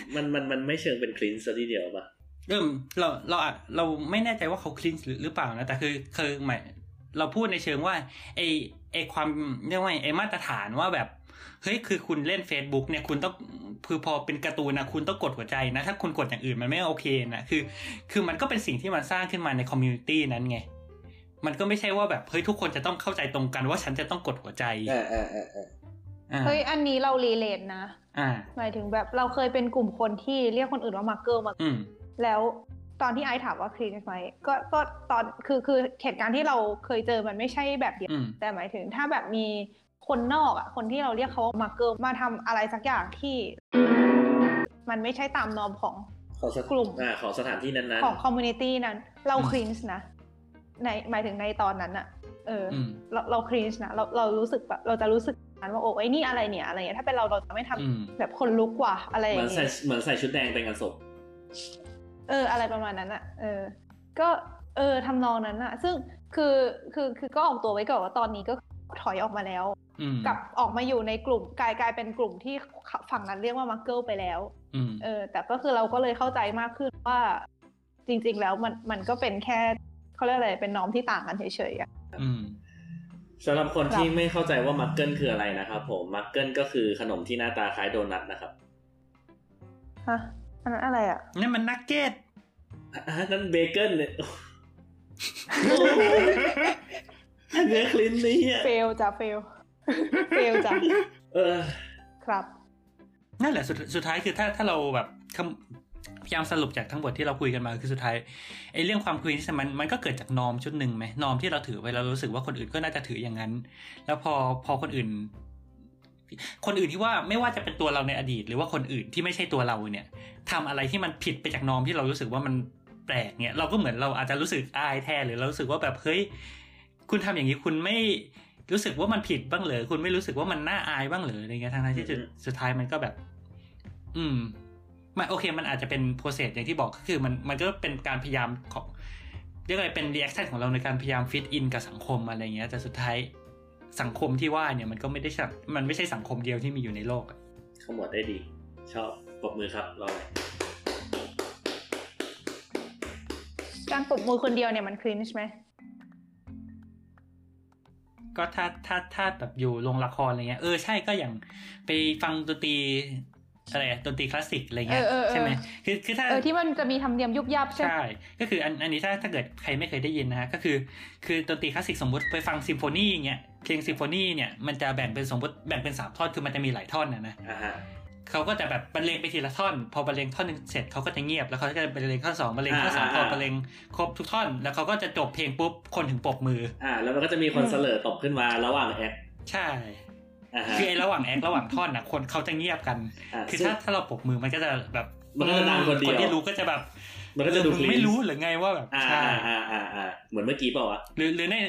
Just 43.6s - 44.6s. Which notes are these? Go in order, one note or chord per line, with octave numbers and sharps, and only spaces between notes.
E3 B3
G3 A#3
B2 B3
C#3
C#3
C3 E3 C4